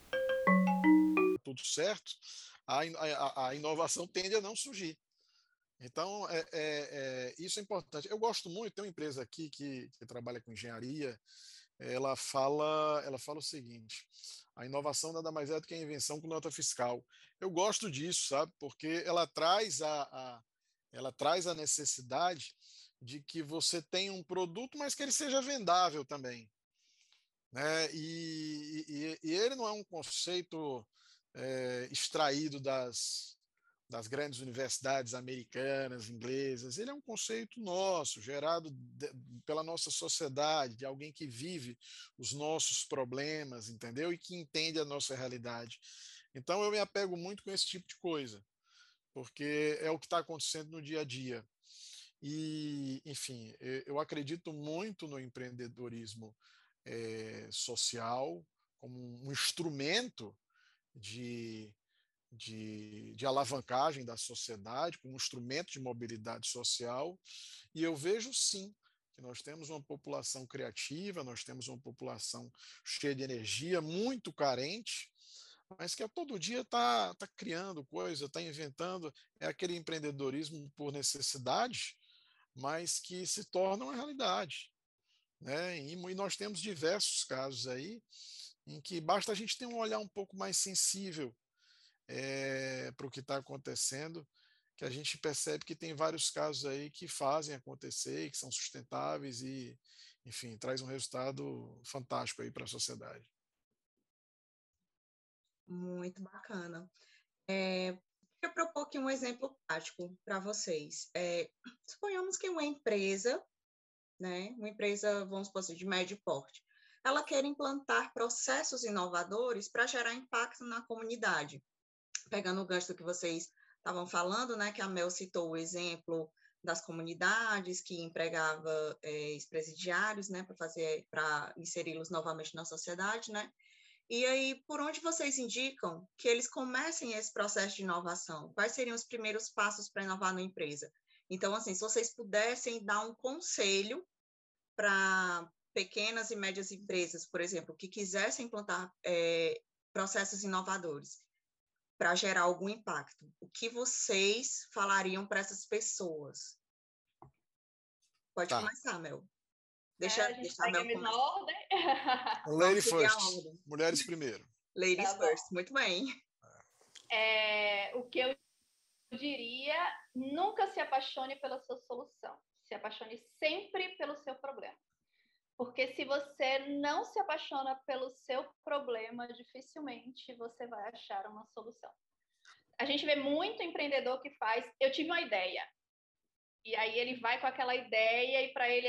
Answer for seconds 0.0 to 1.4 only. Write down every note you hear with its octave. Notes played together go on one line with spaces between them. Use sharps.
C5
C5
F#3
G#5
D#4
F#4